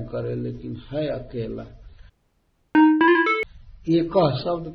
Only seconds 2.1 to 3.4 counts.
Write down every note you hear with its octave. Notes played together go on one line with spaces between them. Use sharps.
D#4
E4
F4
E4
A4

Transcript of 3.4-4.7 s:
एक शब्द